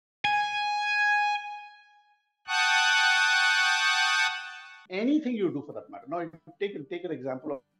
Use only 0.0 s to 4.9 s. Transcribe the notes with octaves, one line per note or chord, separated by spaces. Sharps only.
G#5
F#5 G5 A5 C#6 D#6 F#6